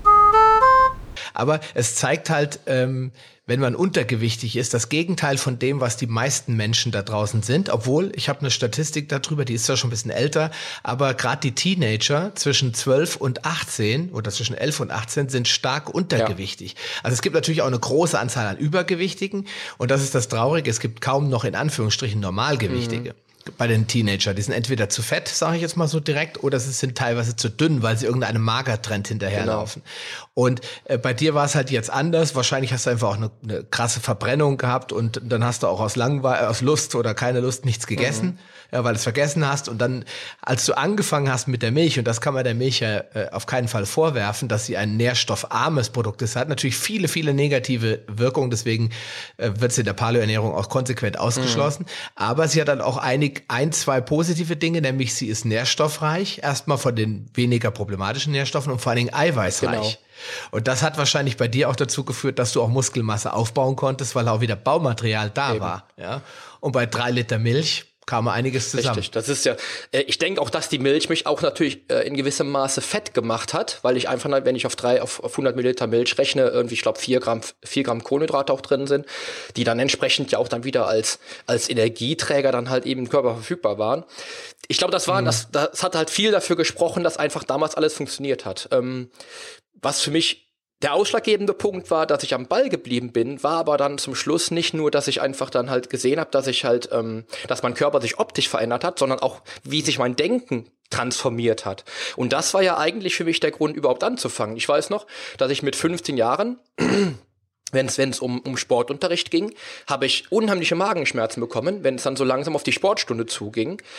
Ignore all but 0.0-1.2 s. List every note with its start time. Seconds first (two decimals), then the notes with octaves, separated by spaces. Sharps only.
0.06 G#4
0.33 A4
0.61 C5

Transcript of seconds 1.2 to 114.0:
Aber es zeigt halt, ähm, wenn man untergewichtig ist, das Gegenteil von dem, was die meisten Menschen da draußen sind. Obwohl, ich habe eine Statistik darüber, die ist zwar schon ein bisschen älter, aber gerade die Teenager zwischen 12 und 18 oder zwischen 11 und 18 sind stark untergewichtig. Ja. Also es gibt natürlich auch eine große Anzahl an Übergewichtigen und das ist das Traurige, es gibt kaum noch in Anführungsstrichen Normalgewichtige. Mhm bei den Teenager. Die sind entweder zu fett, sage ich jetzt mal so direkt, oder sie sind teilweise zu dünn, weil sie irgendeinem Magertrend hinterherlaufen. Genau. Und äh, bei dir war es halt jetzt anders. Wahrscheinlich hast du einfach auch eine, eine krasse Verbrennung gehabt und dann hast du auch aus Langweil, aus Lust oder keine Lust nichts gegessen. Mhm ja, weil du es vergessen hast. Und dann, als du angefangen hast mit der Milch, und das kann man der Milch ja äh, auf keinen Fall vorwerfen, dass sie ein nährstoffarmes Produkt ist, hat natürlich viele, viele negative Wirkungen. Deswegen äh, wird sie in der Paleoernährung auch konsequent ausgeschlossen. Mhm. Aber sie hat dann auch einig, ein, zwei positive Dinge, nämlich sie ist nährstoffreich, erstmal von den weniger problematischen Nährstoffen und vor allen Dingen eiweißreich. Genau. Und das hat wahrscheinlich bei dir auch dazu geführt, dass du auch Muskelmasse aufbauen konntest, weil auch wieder Baumaterial da Eben. war. Ja? Und bei drei Liter Milch kam einiges zusammen. Richtig, das ist ja, äh, ich denke auch, dass die Milch mich auch natürlich äh, in gewissem Maße fett gemacht hat, weil ich einfach, wenn ich auf drei, auf, auf 100 Milliliter Milch rechne, irgendwie, ich glaube, vier Gramm, vier Gramm Kohlenhydrate auch drin sind, die dann entsprechend ja auch dann wieder als, als Energieträger dann halt eben im Körper verfügbar waren. Ich glaube, das war, mhm. das, das hat halt viel dafür gesprochen, dass einfach damals alles funktioniert hat. Ähm, was für mich der ausschlaggebende Punkt war, dass ich am Ball geblieben bin, war aber dann zum Schluss nicht nur, dass ich einfach dann halt gesehen habe, dass ich halt, ähm, dass mein Körper sich optisch verändert hat, sondern auch, wie sich mein Denken transformiert hat. Und das war ja eigentlich für mich der Grund, überhaupt anzufangen. Ich weiß noch, dass ich mit 15 Jahren wenn es um, um Sportunterricht ging, habe ich unheimliche Magenschmerzen bekommen, wenn es dann so langsam auf die Sportstunde zuging,